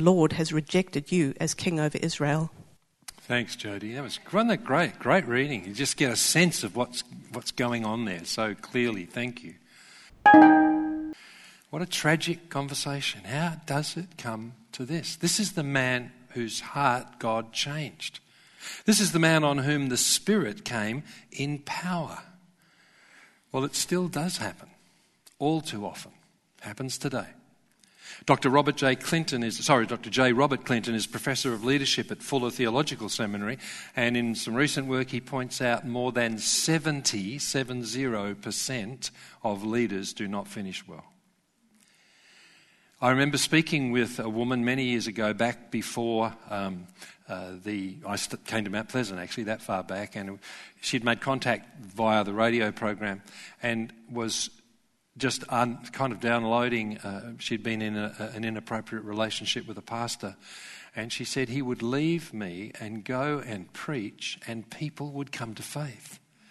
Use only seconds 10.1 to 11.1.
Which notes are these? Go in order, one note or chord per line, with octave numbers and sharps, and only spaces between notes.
G#5
D#4
G5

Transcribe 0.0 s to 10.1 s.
Lord has rejected you as king over Israel. Thanks, Jody. That was wasn't that great? Great reading. You just get a sense of what's what's going on there so clearly. Thank you.